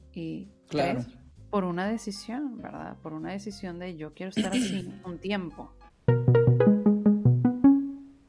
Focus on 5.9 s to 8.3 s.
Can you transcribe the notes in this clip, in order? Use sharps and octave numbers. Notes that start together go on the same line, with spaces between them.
B2 A#4
B2
A#4
B2
G#4 B4
G#3
G#3
G#3
B2
B3
C#4